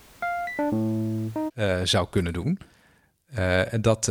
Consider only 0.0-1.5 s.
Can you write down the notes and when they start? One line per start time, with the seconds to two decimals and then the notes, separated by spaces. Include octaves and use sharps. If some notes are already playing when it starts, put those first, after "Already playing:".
0.22 F5
0.47 B6
0.59 D4
0.72 A2
1.36 D#4